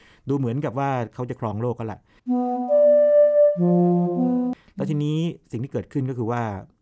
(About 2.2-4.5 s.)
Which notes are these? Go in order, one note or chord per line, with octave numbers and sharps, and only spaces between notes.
B3
D5
F3
B3